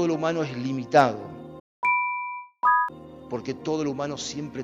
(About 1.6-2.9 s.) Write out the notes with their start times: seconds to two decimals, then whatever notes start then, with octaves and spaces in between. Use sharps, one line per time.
1.83 B5 D7
2.63 B5 D#6 G#6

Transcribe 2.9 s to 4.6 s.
porque todo el humano siempre